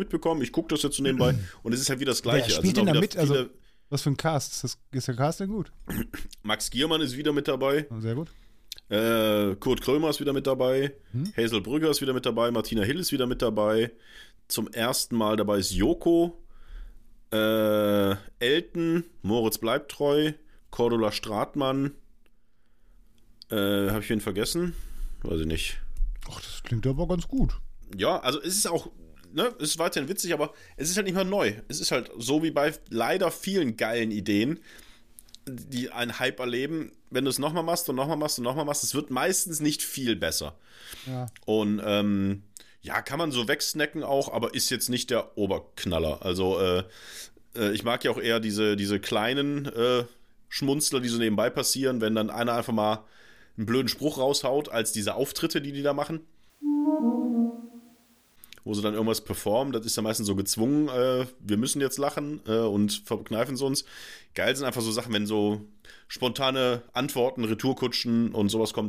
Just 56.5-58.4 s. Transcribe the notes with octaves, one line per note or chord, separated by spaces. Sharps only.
D4
D#4
A#3
B3
B3
A#3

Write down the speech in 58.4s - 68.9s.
wo sie dann irgendwas performen. Das ist ja meistens so gezwungen, äh, wir müssen jetzt lachen äh, und verkneifen es uns. Geil sind einfach so Sachen, wenn so spontane Antworten, Retourkutschen und sowas kommen.